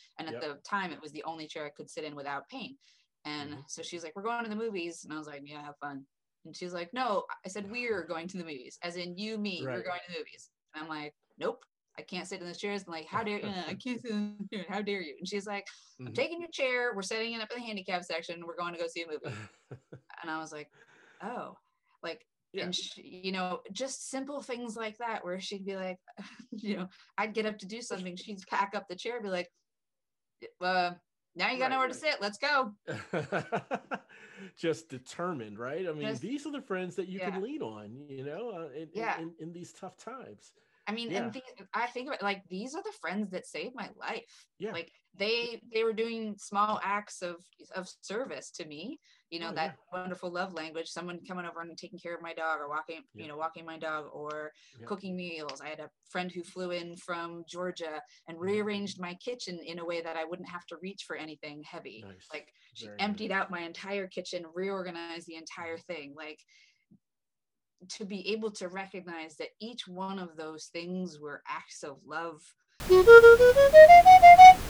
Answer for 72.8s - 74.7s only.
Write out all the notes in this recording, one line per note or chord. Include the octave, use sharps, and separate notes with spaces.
F#4
A#4
A#4
B4
C#5
D#5
F5
F#5
F5
F#5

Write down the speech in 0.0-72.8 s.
And at yep. the time it was the only chair I could sit in without pain. And mm-hmm. so she's like, We're going to the movies. And I was like, Yeah, have fun. And she's like, No, I said, We're going to the movies, as in you, me, right. we're going to the movies. And I'm like, Nope, I can't sit in the chairs. I'm like, How dare you? I can't sit in here. How dare you? And she's like, I'm mm-hmm. taking your chair. We're setting it up in the handicap section. We're going to go see a movie. and I was like, Oh, like, yeah. and she, you know just simple things like that where she'd be like you know i'd get up to do something she'd pack up the chair and be like uh, now you got right, nowhere right. to sit. Let's go. Just determined, right? I mean, Just, these are the friends that you yeah. can lean on, you know, uh, in, yeah. in, in, these tough times. I mean, yeah. and the, I think about like these are the friends that saved my life. Yeah. Like they they were doing small acts of of service to me. You know, oh, that yeah. wonderful love language, someone coming over and taking care of my dog or walking, yeah. you know, walking my dog or cooking meals. I had a friend who flew in from Georgia and mm-hmm. rearranged my kitchen in a way that I wouldn't have to reach for anything heavy. Nice. Like she Very emptied nice. out my entire kitchen, reorganized the entire mm-hmm. thing. Like to be able to recognize that each one of those things were acts of love